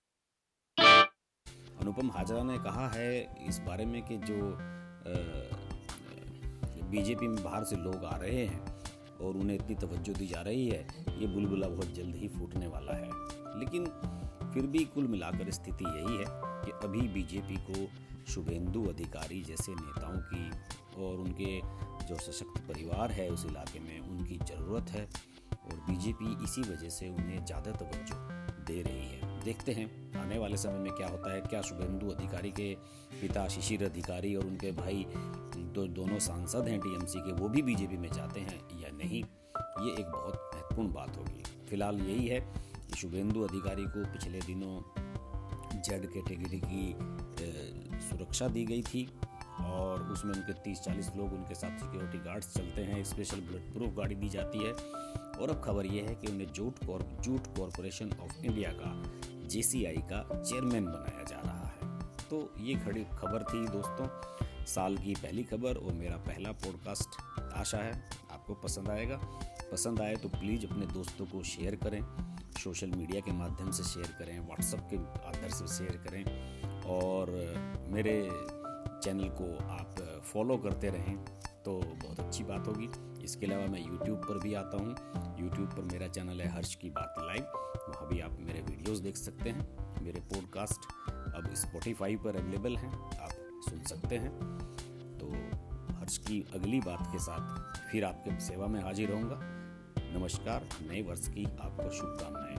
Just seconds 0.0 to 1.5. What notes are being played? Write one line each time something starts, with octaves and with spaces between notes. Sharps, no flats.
E4 A4 D5 G5